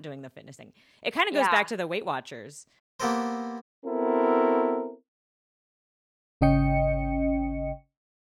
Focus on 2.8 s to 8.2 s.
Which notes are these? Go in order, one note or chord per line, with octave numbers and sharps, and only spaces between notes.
A#3 B3 G4 A4 A#4 C5
B3 C4 E4 F#4 A4 A#4
G#1 C#3 C#4 D#5 G5 C#7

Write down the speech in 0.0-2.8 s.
doing the fitness thing it kind of goes yeah. back to the weight watchers